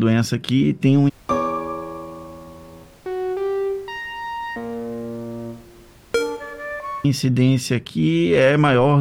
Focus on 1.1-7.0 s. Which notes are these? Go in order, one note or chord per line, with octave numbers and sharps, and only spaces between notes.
E2 C#5 D6
F#4
G4
A#5
A#2
D4 A#4
D5
D5
C#6